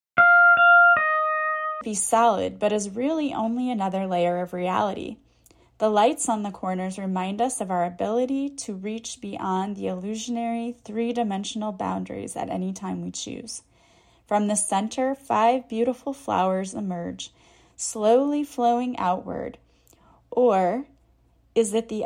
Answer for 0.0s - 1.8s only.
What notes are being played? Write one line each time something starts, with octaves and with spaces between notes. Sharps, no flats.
F5
F5
D#5